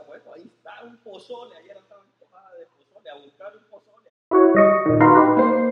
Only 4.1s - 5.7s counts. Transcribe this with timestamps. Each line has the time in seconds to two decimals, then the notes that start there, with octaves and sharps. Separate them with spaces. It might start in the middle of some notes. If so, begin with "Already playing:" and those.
4.31 E4 F#4 C#5
4.55 G3 D#5 C#6
4.86 A#2 D#3
5.00 D#4 F#4 B4 F5 A#5 C6
5.15 D#4 G4 B4
5.37 A#3 C5 C7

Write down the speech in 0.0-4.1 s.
Bueno, ahí está un pozole. Ayer estaba antojada de pozole. A buscar un pozole.